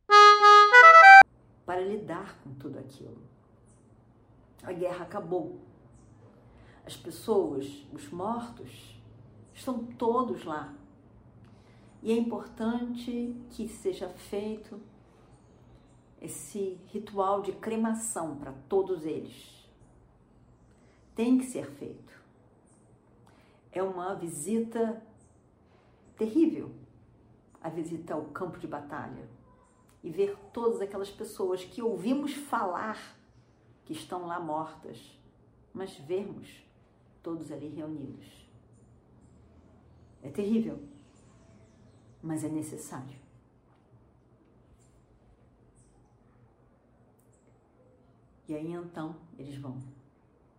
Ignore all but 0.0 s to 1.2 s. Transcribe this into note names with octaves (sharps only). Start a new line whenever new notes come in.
G#4
G#4
B4
E5
E5
G5